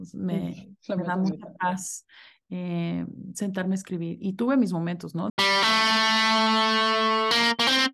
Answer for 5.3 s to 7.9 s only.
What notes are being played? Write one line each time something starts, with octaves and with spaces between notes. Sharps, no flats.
G3
A3
A#3
A#3
C4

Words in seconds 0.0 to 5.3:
me, da mucha paz eh, sentarme a escribir. Y tuve mis momentos, ¿no?